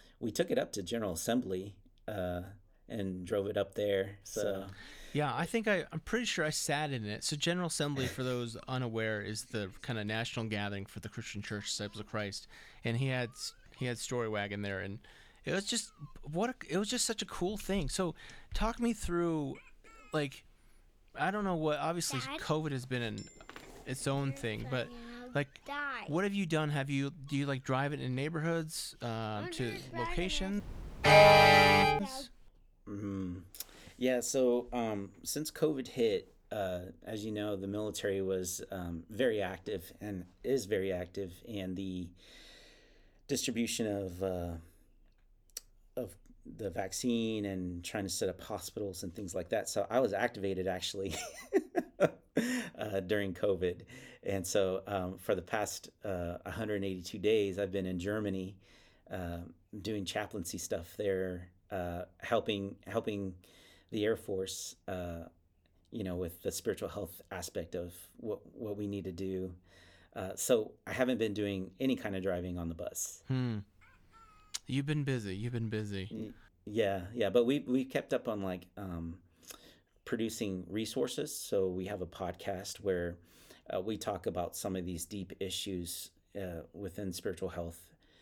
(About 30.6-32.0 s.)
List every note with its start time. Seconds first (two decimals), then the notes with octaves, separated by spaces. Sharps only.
31.05 G2 D3 G3 D4 D#4 G#4 G5